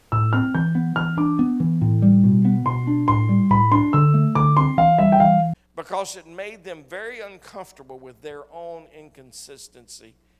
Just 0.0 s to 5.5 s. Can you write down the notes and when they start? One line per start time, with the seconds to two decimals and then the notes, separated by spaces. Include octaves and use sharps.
0.12 A2 E6
0.33 C4 F6
0.55 E3 G6
0.75 B3
0.96 E3 F6
1.17 D4 D6
1.39 B3
1.60 E3
1.81 A2
2.02 G3
2.24 B2
2.45 B3
2.66 B2 C6
2.87 D4
3.08 A2 C6
3.29 G3
3.50 A2 B5
3.72 D4 C6
3.93 D3 E6
4.14 A3
4.35 D3 D6
4.57 C4 C6
4.77 E3 F5
4.99 G3 E5
5.12 G5
5.20 E3 F5